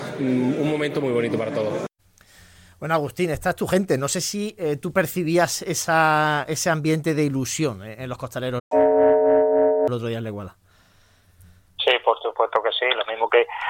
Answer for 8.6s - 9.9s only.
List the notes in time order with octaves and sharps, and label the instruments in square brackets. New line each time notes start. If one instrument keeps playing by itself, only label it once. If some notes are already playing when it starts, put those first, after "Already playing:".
[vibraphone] C#4 A4 C#5 D#5 F#5 A#5